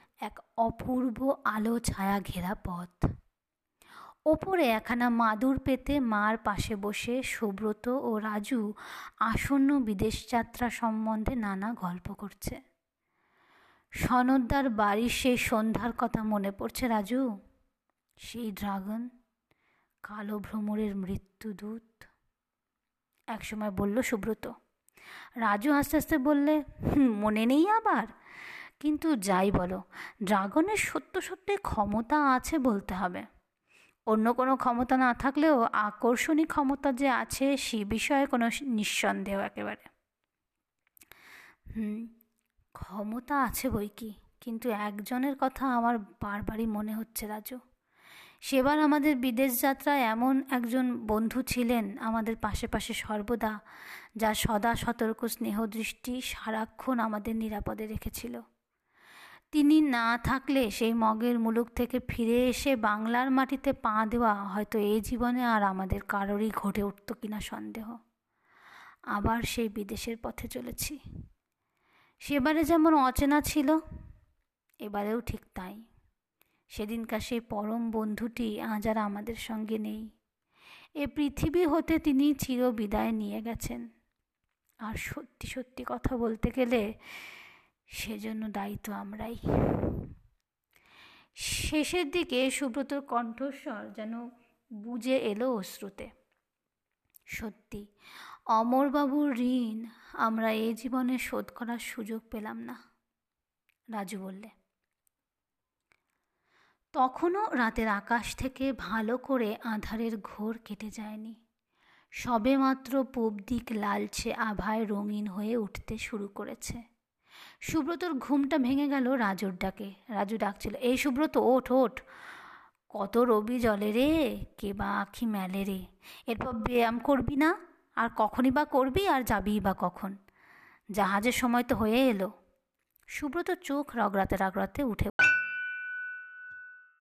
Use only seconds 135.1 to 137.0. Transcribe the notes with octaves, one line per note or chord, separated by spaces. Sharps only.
F#6 D7 E7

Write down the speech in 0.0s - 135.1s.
এক অপূর্ব আলো ছায়া ঘেরা পথ। ওপরে একখানা মাদুর পেতে মার পাশে বসে সুব্রত ও রাজু আসন্ন বিদেশ যাত্রা সম্বন্ধে নানা গল্প করছে। সনদ্দার বাড়ির সেই সন্ধ্যার কথা মনে পড়ছে রাজু? সেই ড্রাগন, কালো ভ্রমরের মৃত্যুদূত একসময় বলল সুব্রত, রাজু আস্তে আস্তে বললে মনে নেই আবার। কিন্তু যাই বলো, ড্রাগনের সত্য সত্যি ক্ষমতা আছে বলতে হবে। অন্য কোনো ক্ষমতা না থাকলেও আকর্ষণী ক্ষমতা যে আছে সে বিষয়ে কোনো নিঃসন্দেহ একেবারে। ক্ষমতা আছে বই কি? কিন্তু একজনের কথা আমার বারবারই মনে হচ্ছে রাজু। সেবার আমাদের বিদেশ যাত্রায় এমন একজন বন্ধু ছিলেন আমাদের পাশে পাশে সর্বদা যা সদা সতর্ক স্নেহদৃষ্টি সারাক্ষণ আমাদের নিরাপদে রেখেছিল। তিনি না থাকলে সেই মগের মুলুক থেকে ফিরে এসে বাংলার মাটিতে পা দেওয়া হয়তো এই জীবনে আর আমাদের কারোরই ঘটে উঠত কিনা সন্দেহ। আবার সেই বিদেশের পথে চলেছি। সেবারে যেমন অচেনা ছিল, এবারেও ঠিক তাই। সেদিনকার সেই পরম বন্ধুটি আজ আর আমাদের সঙ্গে নেই। এ পৃথিবী হতে তিনি চির বিদায় নিয়ে গেছেন। আর সত্যি সত্যি কথা বলতে গেলে সেজন্য দায়িত্ব আমরাই। শেষের দিকে সুব্রতর কণ্ঠস্বর যেন বুঝে এলো অশ্রুতে। সত্যি, অমরবাবুর ঋণ আমরা এ জীবনে শোধ করার সুযোগ পেলাম না, রাজু বললে। তখনও রাতের আকাশ থেকে ভালো করে আধারের ঘোর কেটে যায়নি। সবে মাত্র পূব দিক লালচে আভায় রঙিন হয়ে উঠতে শুরু করেছে। সুব্রতর ঘুমটা ভেঙে গেল রাজুর ডাকে। রাজু ডাকছিল, এই সুব্রত, ওঠ ওঠ। কত রবি জলে রে, কে বা আখি মেলে রে। এরপর ব্যায়াম করবি না, আর কখনই বা করবি, আর যাবি বা কখন। জাহাজের সময় তো হয়ে এলো। সুব্রত চোখ রগড়াতে রগড়াতে উঠে